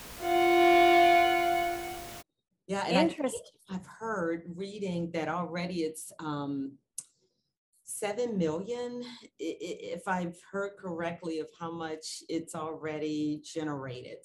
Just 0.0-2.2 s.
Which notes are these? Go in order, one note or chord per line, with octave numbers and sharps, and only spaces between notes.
F4 F#5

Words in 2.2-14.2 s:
Yeah, and Interesting. I have heard reading that already it's um, seven million, if I've heard correctly, of how much it's already generated.